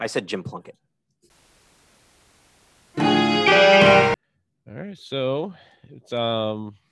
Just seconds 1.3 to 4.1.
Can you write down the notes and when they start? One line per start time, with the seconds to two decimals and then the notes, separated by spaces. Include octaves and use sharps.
2.97 A2 D3 F3 G#4
3.48 G4 D5 F#6 D7
3.81 C2 G#2 A#4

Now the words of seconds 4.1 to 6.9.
All right, so it's um,